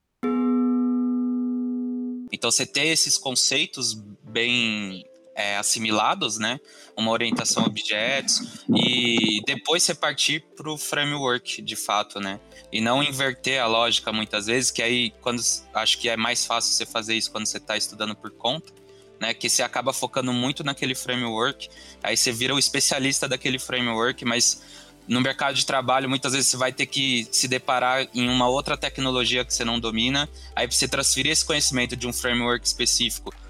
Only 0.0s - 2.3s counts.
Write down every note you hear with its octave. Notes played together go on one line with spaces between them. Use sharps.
B3 G#4